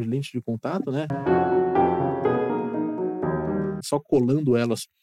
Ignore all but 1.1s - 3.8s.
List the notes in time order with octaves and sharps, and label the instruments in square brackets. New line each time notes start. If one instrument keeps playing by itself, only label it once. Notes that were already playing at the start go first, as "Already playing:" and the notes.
Already playing: [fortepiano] C#3
F2 F#4
F#3
F2 G4
C#3
B2 G#4
A#3
D#4
F#3
D#2
G3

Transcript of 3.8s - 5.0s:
Só colando elas